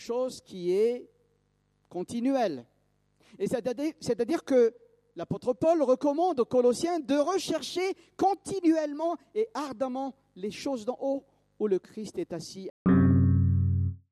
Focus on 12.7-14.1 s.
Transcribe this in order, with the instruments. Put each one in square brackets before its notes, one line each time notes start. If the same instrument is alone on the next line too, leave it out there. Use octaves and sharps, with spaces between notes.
[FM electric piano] F#2 C3